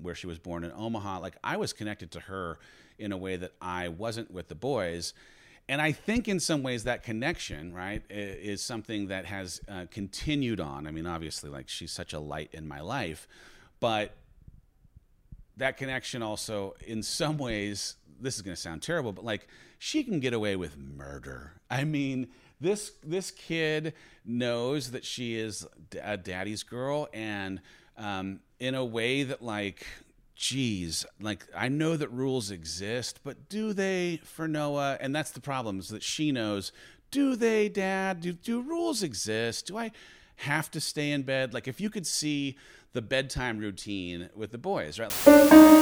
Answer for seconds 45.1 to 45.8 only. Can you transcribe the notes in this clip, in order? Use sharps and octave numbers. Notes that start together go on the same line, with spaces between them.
D4
D#4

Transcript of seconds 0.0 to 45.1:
where she was born in omaha. Like i was connected to her in a way that i wasn't with the boys. And i think in some ways that connection right is something that has uh, continued on. I mean obviously like she's such a light in my life but that connection also in some ways this is going to sound terrible but like she can get away with murder. I mean this this kid knows that she is a daddy's girl, and um, in a way that like geez, like I know that rules exist, but do they for Noah? And that's the problem is that she knows. Do they, Dad? Do do rules exist? Do I have to stay in bed? Like if you could see the bedtime routine with the boys, right?